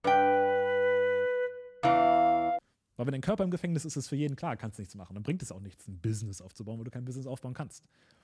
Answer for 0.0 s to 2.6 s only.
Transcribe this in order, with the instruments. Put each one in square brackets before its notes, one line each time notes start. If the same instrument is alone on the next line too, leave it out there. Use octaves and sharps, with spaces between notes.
[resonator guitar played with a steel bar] G2 G5 [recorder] B4
[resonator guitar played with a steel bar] E2 E3 [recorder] F5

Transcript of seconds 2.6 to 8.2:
Weil wenn dein Körper im Gefängnis ist, ist es für jeden klar, kannst nichts machen. Dann bringt es auch nichts, ein Business aufzubauen, wo du kein Business aufbauen kannst.